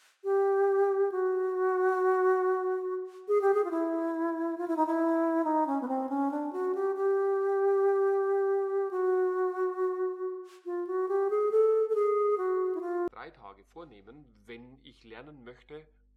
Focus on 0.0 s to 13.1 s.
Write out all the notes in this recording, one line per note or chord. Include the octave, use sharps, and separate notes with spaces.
G4
F#4
G#4
G4
G#4
F4
E4
F4
E4
D#4
E4
D#4
C#4
B3
C4
C#4
D4
F#4
G4
G4
F#4
F4
F#4
G4
G#4
A4
A4
G#4
F#4
E4
F4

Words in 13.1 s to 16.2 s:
drei Tage vornehmen, wenn ich lernen möchte.